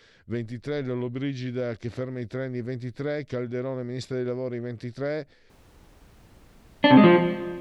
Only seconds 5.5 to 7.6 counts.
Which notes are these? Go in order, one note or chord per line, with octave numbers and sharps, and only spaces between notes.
D4
C3
G#3
F3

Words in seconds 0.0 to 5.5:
23 Lollobrigida che ferma i treni 23, Calderone Ministro dei Lavori 23,